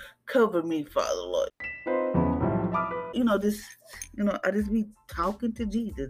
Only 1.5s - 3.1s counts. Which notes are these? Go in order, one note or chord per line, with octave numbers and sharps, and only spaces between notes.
B6 E7
C4 D#4 F4 B4 C5
E1 E2 B3 C#4 E5 B5
B1 A2 F3 G3 E5
E5 A5 B5 D6 D#6 F6
B4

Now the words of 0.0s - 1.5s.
Cover me, Father Lord.